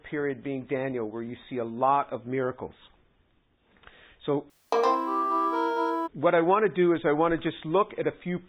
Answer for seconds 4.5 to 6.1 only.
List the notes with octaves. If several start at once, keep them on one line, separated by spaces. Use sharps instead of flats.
A#3
C4 E4
G4
E4
A#4
E4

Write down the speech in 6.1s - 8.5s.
what I want to do is I want to just look at a few